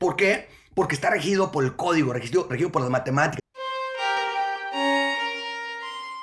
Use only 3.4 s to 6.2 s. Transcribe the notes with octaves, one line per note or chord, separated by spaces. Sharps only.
C5
G4 A#4
G4 G5
C#4 A#5
A#4
C6